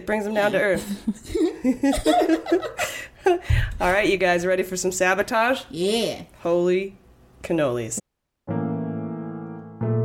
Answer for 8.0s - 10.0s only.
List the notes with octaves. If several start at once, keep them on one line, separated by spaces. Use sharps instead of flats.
A2 E3 A#3 C#4
A#2 A3